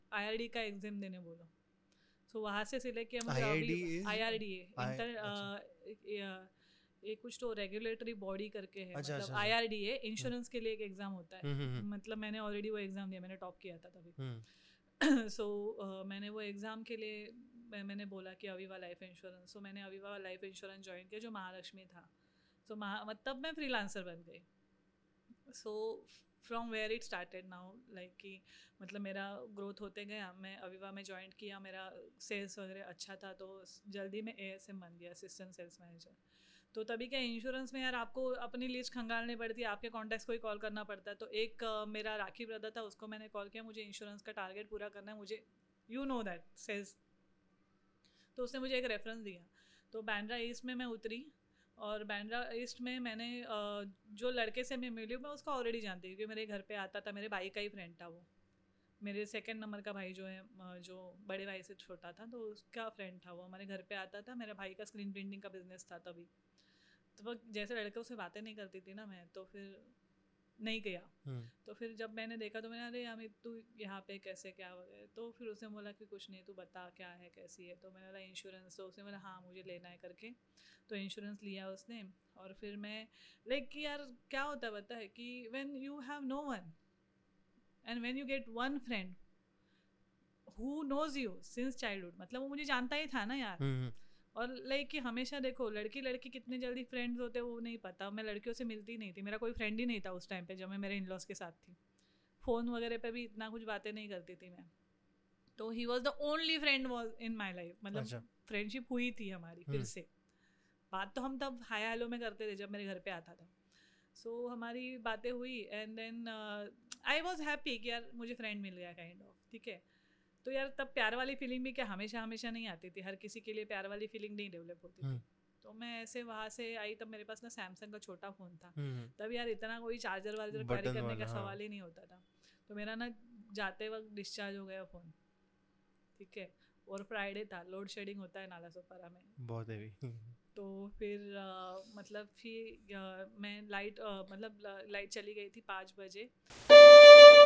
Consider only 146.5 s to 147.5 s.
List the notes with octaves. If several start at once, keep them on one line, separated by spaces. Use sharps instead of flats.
D5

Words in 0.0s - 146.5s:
आईआरडी का एग्ज़ाम देने बोलो। सो so, वहाँ से सिलेक्ट किया मुझे आई आर डी इंटर ये कुछ तो रेगुलेटरी बॉडी करके है अच्छा, मतलब आई आर डी है इंश्योरेंस के लिए एक एग्ज़ाम होता है। हम्म, हम्म, हम्म, मतलब मैंने ऑलरेडी वो एग्ज़ाम दिया मैंने टॉप किया था तभी। सो मैंने वो एग्ज़ाम के लिए मैं, मैंने बोला कि अविवा लाइफ इंश्योरेंस सो मैंने अविवा लाइफ इंश्योरेंस ज्वाइन किया जो महालक्ष्मी था। सो महा तब मैं फ्रीलांसर बन गई। So from where it started now like कि मतलब मेरा ग्रोथ होते गया मैं अविवा में ज्वाइन किया मेरा सेल्स वगैरह अच्छा था तो जल्दी में ए एस एम बन गया असिस्टेंट सेल्स मैनेजर तो तभी क्या इंश्योरेंस में यार आपको अपनी लिस्ट खंगालनी पड़ती है आपके कॉन्टैक्ट्स को ही कॉल करना पड़ता है। तो एक अ, मेरा राखी ब्रदर था उसको मैंने कॉल किया मुझे इंश्योरेंस का टारगेट पूरा करना है मुझे यू नो दैट सेल्स तो उसने मुझे एक रेफरेंस दिया। तो बैंड्रा ईस्ट में मैं उतरी और बैंड्रा ईस्ट में मैंने जो लड़के से मैं मिली मैं उसको ऑलरेडी जानती हूँ क्योंकि मेरे घर पे आता था मेरे भाई का ही फ्रेंड था वो। मेरे सेकंड नंबर का भाई जो है जो बड़े भाई से छोटा था तो उसका फ्रेंड था वो हमारे घर पे आता था मेरे भाई का स्क्रीन प्रिंटिंग का बिज़नेस था तभी। तो वह जैसे लड़के उससे बातें नहीं करती थी ना मैं तो फिर नहीं गया। हम्म, तो फिर जब मैंने देखा तो मैंने अरे अमित तू यहाँ पे कैसे क्या वगैरह तो फिर उसने बोला कि कुछ नहीं तू बता क्या है कैसी है? तो मैंने बोला इंश्योरेंस तो उसने बोला हाँ मुझे लेना है करके। तो इंश्योरेंस लिया उसने और फिर मैं लाइक कि यार क्या होता है पता है कि when you have no one and when you get one friend who knows you since childhood मतलब वो मुझे जानता ही था ना यार। हम्म, और लाइक कि हमेशा देखो लड़की लड़की कितने जल्दी फ्रेंड्स होते हैं वो नहीं पता। मैं लड़कियों से मिलती नहीं थी। मेरा कोई फ्रेंड ही नहीं था उस टाइम पे जब मैं मेरे इन लॉज के साथ थी। फ़ोन वगैरह पे भी इतना कुछ बातें नहीं करती थी मैं। तो he was the only friend was in my life अच्छा। मतलब फ्रेंडशिप हुई थी हमारी फिर हम्म। से। बात तो हम तब हाय हेलो में करते थे जब मेरे घर पे आता था। सो so, हमारी बातें हुई and then I was happy कि यार मुझे फ्रेंड मिल गया काइंड ऑफ़ ठीक है? तो यार तब प्यार वाली फीलिंग भी क्या हमेशा हमेशा नहीं आती थी हर किसी के लिए प्यार वाली फीलिंग नहीं डेवलप होती थी। हम्म। तो मैं ऐसे वहाँ से आई तब मेरे पास ना सैमसंग का छोटा फ़ोन था। हम्म, तब यार इतना कोई चार्जर वार्जर कैरी करने का हाँ। सवाल ही नहीं होता था। तो मेरा ना जाते वक्त डिस्चार्ज हो गया फ़ोन ठीक है? और फ्राइडे था लोड शेडिंग होता है नाला सोपारा में। बहुत हैवी तो फिर अ, मतलब फिर अ, मैं लाइट अ, मतलब लाइट चली गई थी पाँच बजे।